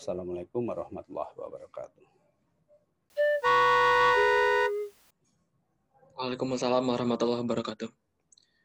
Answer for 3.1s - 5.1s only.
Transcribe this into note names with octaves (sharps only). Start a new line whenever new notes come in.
D5
B4 A#5 C#6
G#4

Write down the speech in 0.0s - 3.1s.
Assalamualaikum warahmatullahi wabarakatuh.